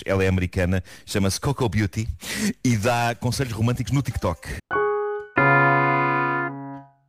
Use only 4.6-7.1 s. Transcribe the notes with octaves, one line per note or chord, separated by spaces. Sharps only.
G#4 C#6 F#6
C#3 B3 F4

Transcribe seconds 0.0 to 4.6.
Ela é americana, chama-se Coco Beauty e dá conselhos românticos no TikTok.